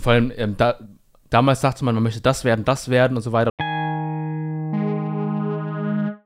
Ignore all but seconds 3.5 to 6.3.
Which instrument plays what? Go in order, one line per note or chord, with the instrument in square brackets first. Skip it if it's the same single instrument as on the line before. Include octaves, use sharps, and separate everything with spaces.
[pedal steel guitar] D#3 G#5
[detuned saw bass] G#3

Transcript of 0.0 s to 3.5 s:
Vor allem, ähm, da, damals sagte man, man möchte das werden, das werden und so weiter.